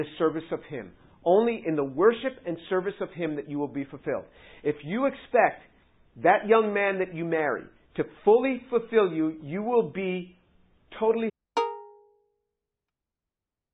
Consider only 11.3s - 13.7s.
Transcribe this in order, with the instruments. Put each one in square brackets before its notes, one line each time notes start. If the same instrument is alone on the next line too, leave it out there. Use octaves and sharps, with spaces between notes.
[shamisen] G#4 A#4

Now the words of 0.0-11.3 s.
the service of him. Only in the worship and service of him that you will be fulfilled. If you expect that young man that you marry to fully fulfill you, you will be totally